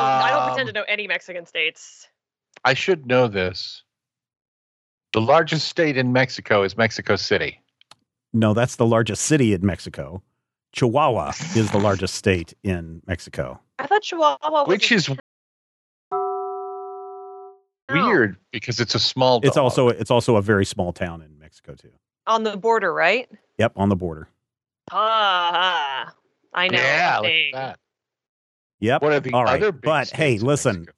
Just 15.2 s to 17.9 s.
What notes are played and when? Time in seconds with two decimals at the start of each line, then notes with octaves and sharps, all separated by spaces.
16.11 G4 F#5 B5 D6 E6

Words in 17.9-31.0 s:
weird because it's a small it's also it's also a very small town in mexico too on the border, right? yep on the border Ah, I know. Yeah, look at that. Yep. What are the all right. but hey, listen, Mexico?